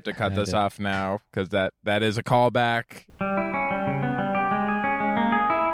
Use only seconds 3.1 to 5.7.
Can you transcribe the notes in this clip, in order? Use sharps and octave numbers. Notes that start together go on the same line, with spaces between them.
G3
E4
C#4
G3
C#3
B3
G3
G4
G#3
G#4
C#4
G#3
A#3
G#4
E4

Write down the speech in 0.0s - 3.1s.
to cut I this did. off now because that that is a callback